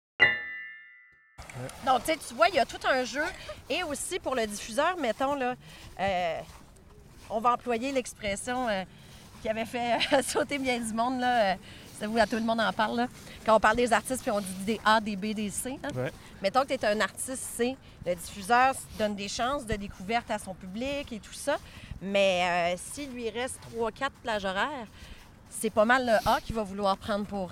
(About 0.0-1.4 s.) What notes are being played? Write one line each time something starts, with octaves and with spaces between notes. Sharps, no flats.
A6 B6 C7 F7